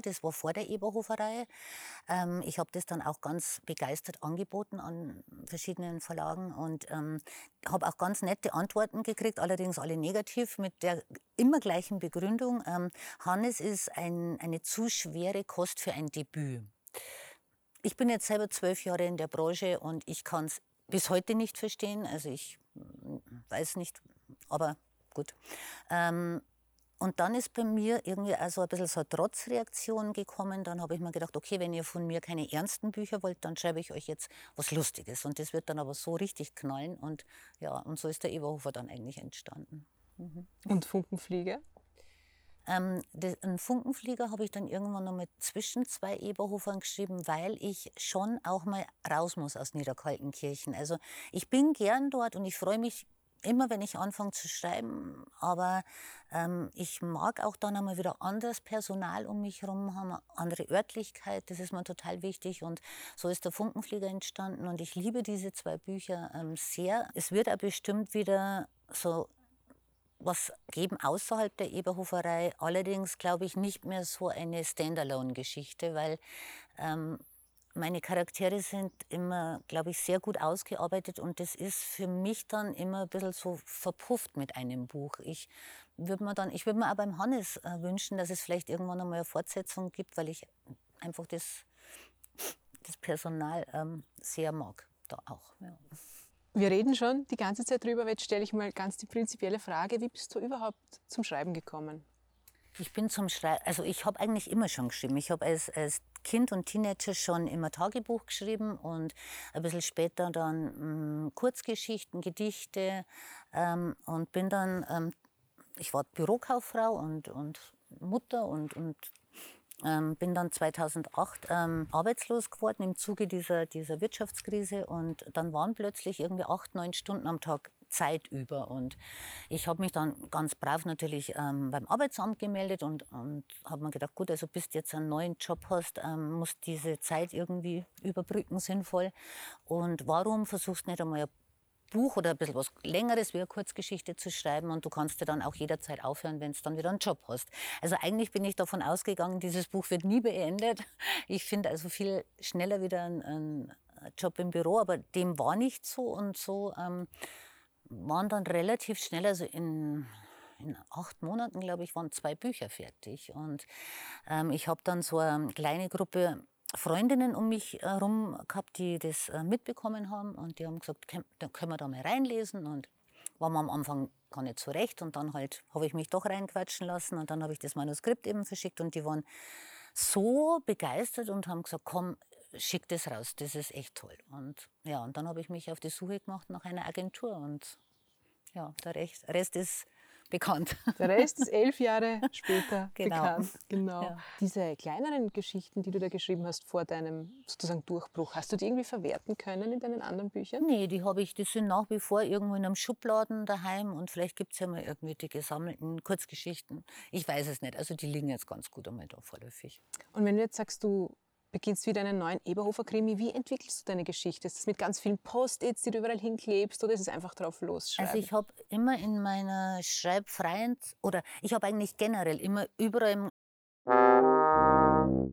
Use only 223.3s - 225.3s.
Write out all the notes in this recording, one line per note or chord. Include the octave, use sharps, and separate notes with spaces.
B2 C4 G4
D#3
C2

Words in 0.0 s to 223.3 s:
Das war vor der Eberhofer-Reihe. Ähm, ich habe das dann auch ganz begeistert angeboten an verschiedenen Verlagen und ähm, habe auch ganz nette Antworten gekriegt, allerdings alle negativ mit der immer gleichen Begründung. Hannes ist ein, eine zu schwere Kost für ein Debüt. Ich bin jetzt selber zwölf Jahre in der Branche und ich kann es bis heute nicht verstehen. Also ich weiß nicht, aber gut. Ähm, und dann ist bei mir irgendwie also ein bisschen so eine Trotzreaktion gekommen. Dann habe ich mir gedacht, okay, wenn ihr von mir keine ernsten Bücher wollt, dann schreibe ich euch jetzt was Lustiges. Und das wird dann aber so richtig knallen. Und ja, und so ist der Eberhofer dann eigentlich entstanden. Mhm. Und Funkenflieger? Ähm, einen Funkenflieger habe ich dann irgendwann noch mit zwischen zwei Eberhofern geschrieben, weil ich schon auch mal raus muss aus Niederkaltenkirchen. Also ich bin gern dort und ich freue mich immer, wenn ich anfange zu schreiben. Aber ähm, ich mag auch dann einmal wieder anderes Personal um mich herum haben, eine andere Örtlichkeit. Das ist mir total wichtig. Und so ist der Funkenflieger entstanden. Und ich liebe diese zwei Bücher ähm, sehr. Es wird auch bestimmt wieder so was geben außerhalb der Eberhoferei. Allerdings glaube ich nicht mehr so eine Standalone-Geschichte, weil ähm, meine Charaktere sind immer, glaube ich, sehr gut ausgearbeitet und das ist für mich dann immer ein bisschen so verpufft mit einem Buch. Ich würde mir dann, ich würde mir auch beim Hannes äh, wünschen, dass es vielleicht irgendwann einmal eine Fortsetzung gibt, weil ich einfach das, das Personal ähm, sehr mag, da auch. Ja. Wir reden schon die ganze Zeit drüber, aber jetzt stelle ich mal ganz die prinzipielle Frage, wie bist du überhaupt zum Schreiben gekommen? Ich bin zum Schreiben, also ich habe eigentlich immer schon geschrieben. Ich habe als, als Kind und Teenager schon immer Tagebuch geschrieben und ein bisschen später dann mh, mm, Kurzgeschichten, Gedichte ähm, und bin dann, ähm, ich war Bürokauffrau und, und Mutter und, und ähm, bin dann 2008 ähm, arbeitslos geworden im Zuge dieser, dieser Wirtschaftskrise und dann waren plötzlich irgendwie acht, neun Stunden am Tag Zeit über. Und ich habe mich dann ganz brav natürlich ähm, beim Arbeitsamt gemeldet und, und habe mir gedacht, gut, also bis du jetzt einen neuen Job hast, ähm, musst diese Zeit irgendwie überbrücken, sinnvoll. Und warum versuchst du nicht einmal ein Buch oder ein bisschen was Längeres wie eine Kurzgeschichte zu schreiben und du kannst dir dann auch jederzeit aufhören, wenn du dann wieder einen Job hast. Also eigentlich bin ich davon ausgegangen, dieses Buch wird nie beendet. Ich finde also viel schneller wieder einen, einen Job im Büro, aber dem war nicht so und so ähm, waren dann relativ schnell, also in, in acht Monaten, glaube ich, waren zwei Bücher fertig. Und ähm, ich habe dann so eine kleine Gruppe Freundinnen um mich herum gehabt, die das äh, mitbekommen haben. Und die haben gesagt, da können wir da mal reinlesen. Und war mir am Anfang gar nicht so recht. Und dann halt habe ich mich doch reinquatschen lassen. Und dann habe ich das Manuskript eben verschickt. Und die waren so begeistert und haben gesagt, komm, schick das raus, das ist echt toll. Und ja, und dann habe ich mich auf die Suche gemacht nach einer Agentur und ja, der Rest ist bekannt. Der Rest ist elf Jahre später genau. bekannt. Genau. Ja. Diese kleineren Geschichten, die du da geschrieben hast vor deinem sozusagen Durchbruch, hast du die irgendwie verwerten können in deinen anderen Büchern? Nee, die habe ich, die sind nach wie vor irgendwo in einem Schubladen daheim und vielleicht gibt es ja mal irgendwie die gesammelten Kurzgeschichten. Ich weiß es nicht. Also die liegen jetzt ganz gut einmal da vorläufig. Und wenn du jetzt sagst, du beginnst wieder einen neuen Eberhofer-Krimi. Wie entwickelst du deine Geschichte? Ist das mit ganz vielen Post-its, die du überall hinklebst, oder ist es einfach drauf losschreiben? Also ich habe immer in meiner schreibfreien, oder ich habe eigentlich generell immer überall im,